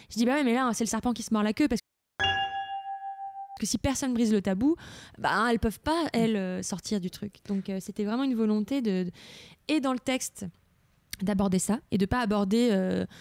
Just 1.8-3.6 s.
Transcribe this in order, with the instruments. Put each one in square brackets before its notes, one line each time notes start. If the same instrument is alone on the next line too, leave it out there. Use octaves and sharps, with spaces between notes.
[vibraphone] G5 [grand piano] G#6 F7